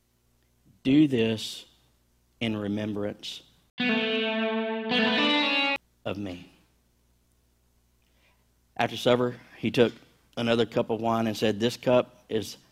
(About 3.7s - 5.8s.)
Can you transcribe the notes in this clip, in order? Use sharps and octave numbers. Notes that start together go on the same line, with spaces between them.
B3
A3
B3
A3
B3
D4
C#4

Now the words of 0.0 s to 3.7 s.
Do this in remembrance